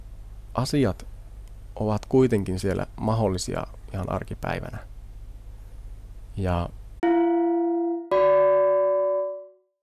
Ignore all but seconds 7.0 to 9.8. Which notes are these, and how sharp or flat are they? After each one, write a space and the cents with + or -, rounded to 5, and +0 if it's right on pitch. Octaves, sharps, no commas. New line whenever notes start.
E4 +45 F5 +20
F#4 +0 D5 -25 B5 +30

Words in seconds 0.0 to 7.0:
asiat ovat kuitenkin siellä mahdollisia ihan arkipäivänä. Ja